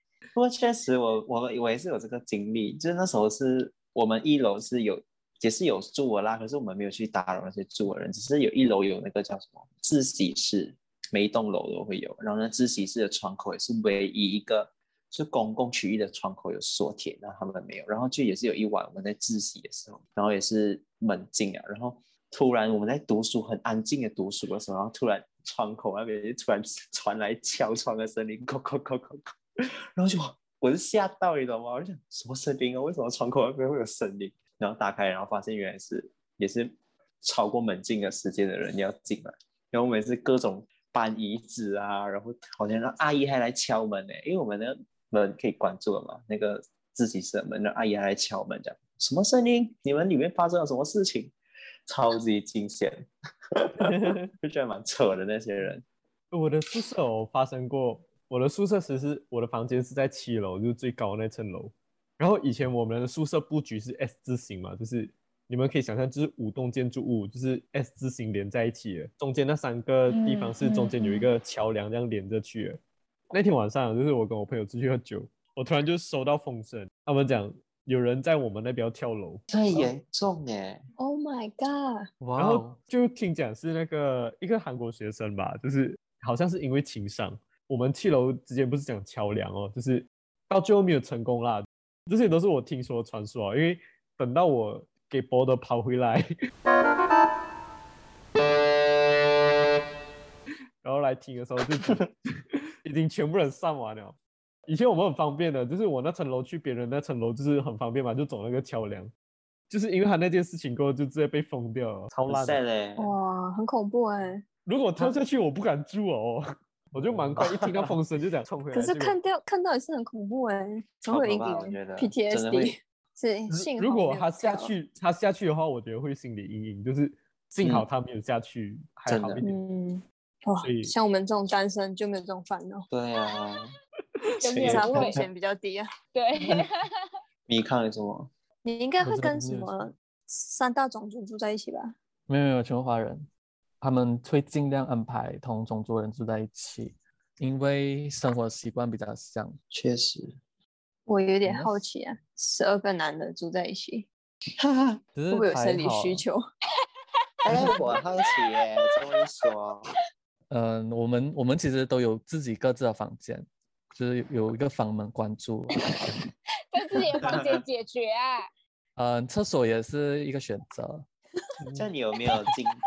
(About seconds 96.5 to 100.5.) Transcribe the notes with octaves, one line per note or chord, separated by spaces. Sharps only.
B3 F4 C#5 D#5
D4 A#4
F4 F#4
D#4 E4 A5
A4 D5